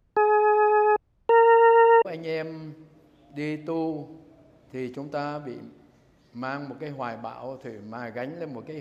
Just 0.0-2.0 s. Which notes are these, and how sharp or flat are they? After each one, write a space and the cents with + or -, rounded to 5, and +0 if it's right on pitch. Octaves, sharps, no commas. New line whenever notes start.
G#4 +30
A#4 -20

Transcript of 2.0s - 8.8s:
anh em đi tu thì chúng ta bị mang một cái hoài bão thì mà gánh lên một cái